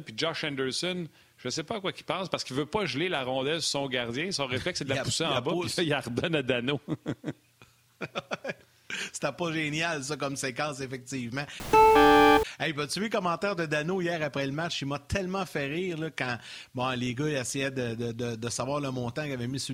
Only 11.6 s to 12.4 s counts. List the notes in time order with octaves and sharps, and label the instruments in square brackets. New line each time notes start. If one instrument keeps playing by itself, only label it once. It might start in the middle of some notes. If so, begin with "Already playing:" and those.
[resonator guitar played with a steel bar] A4
[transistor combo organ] D4 G5 G#5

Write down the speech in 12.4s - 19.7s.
Hey, tu vu le commentaire de Dano hier après le match? Il m'a tellement fait rire là, quand bon, les gars essayaient de, de- de- de savoir le montant qu'il avait mis sur